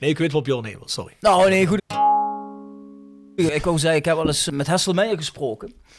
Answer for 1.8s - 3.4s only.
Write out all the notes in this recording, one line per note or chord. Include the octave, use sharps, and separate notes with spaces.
G#3 C#4